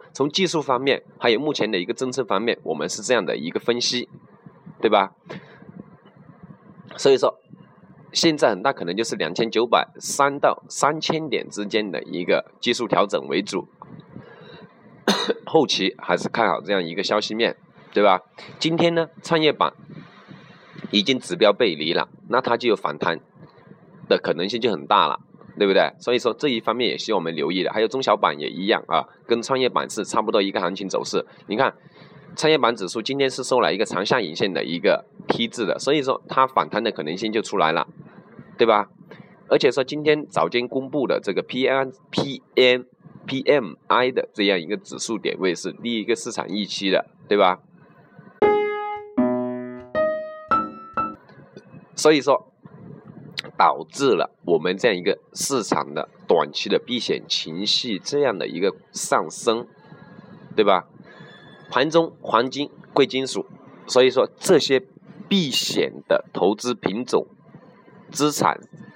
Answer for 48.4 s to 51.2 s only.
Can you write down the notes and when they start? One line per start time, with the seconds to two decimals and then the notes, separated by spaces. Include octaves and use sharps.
48.42 G#4
49.18 B2
49.95 D#5
50.51 E6
50.97 E6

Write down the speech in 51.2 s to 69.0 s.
所以说。导致了我们这样一个市场的短期的避险情绪这样的一个上升，对吧？盘中黄金、贵金属，所以说这些避险的投资品种资产